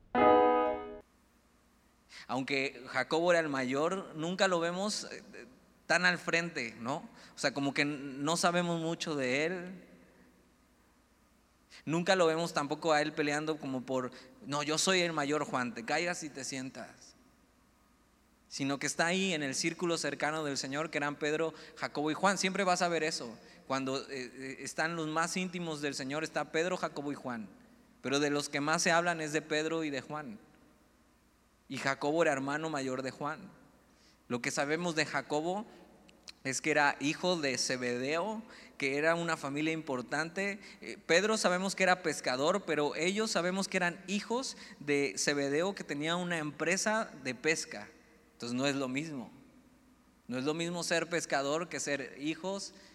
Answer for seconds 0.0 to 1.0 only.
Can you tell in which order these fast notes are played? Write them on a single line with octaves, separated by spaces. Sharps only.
B3 G#4 D#4